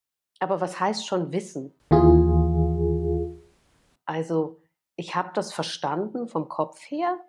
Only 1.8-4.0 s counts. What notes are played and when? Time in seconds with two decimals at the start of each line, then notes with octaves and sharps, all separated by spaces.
1.91 D#2 E3 F4 G#4